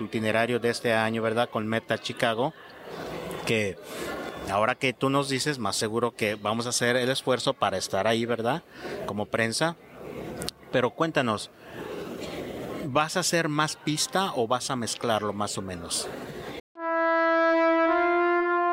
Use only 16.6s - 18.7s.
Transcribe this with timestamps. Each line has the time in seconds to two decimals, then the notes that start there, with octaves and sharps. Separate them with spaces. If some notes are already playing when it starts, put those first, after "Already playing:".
16.78 E4
17.88 F4
18.42 F4